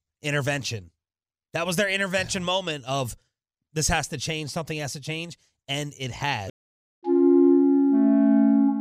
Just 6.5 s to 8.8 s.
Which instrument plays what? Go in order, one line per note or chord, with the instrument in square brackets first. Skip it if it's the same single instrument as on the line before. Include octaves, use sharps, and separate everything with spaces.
[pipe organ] C#4 [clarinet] F4
[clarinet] A3